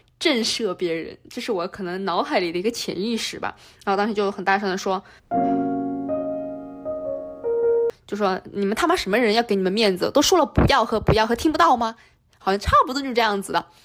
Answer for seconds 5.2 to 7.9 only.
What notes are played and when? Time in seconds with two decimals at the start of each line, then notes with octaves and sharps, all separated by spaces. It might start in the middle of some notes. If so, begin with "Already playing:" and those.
5.31 C3 F#3 A#3 C#4 F5
6.09 D#5
6.85 D#5
7.05 C#5
7.44 A#4
7.63 A#4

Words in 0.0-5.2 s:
震慑别人，这是我可能脑海里的一个潜意识吧。然后当时就很大声的说，